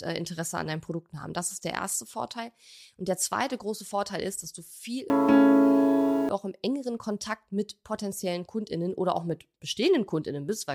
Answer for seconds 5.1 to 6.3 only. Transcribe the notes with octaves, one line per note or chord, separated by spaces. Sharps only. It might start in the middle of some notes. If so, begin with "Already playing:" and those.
Already playing: C#3 A3 C#4 E4 C#5
C#4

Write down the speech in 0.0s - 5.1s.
äh, Interesse an deinen Produkten haben. Das ist der erste Vorteil. Und der zweite große Vorteil ist, dass du viel